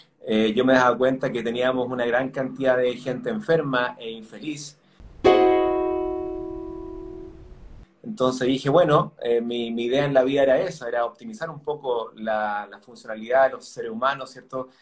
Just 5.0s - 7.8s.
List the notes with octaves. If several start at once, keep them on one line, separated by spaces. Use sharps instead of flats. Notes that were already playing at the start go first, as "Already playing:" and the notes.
E4 F#4 G#4 C5 D#5 F#5